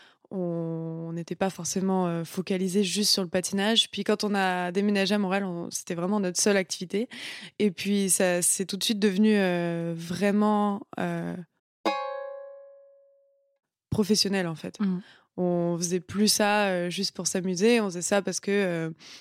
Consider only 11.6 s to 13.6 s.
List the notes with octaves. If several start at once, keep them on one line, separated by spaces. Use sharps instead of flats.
C5 C#5 G#5